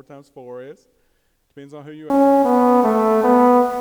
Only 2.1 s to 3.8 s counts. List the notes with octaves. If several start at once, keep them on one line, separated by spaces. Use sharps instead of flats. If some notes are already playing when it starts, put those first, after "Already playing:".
Already playing: C#4
B3
A3
B3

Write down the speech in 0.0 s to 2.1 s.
times four is. Depends on who you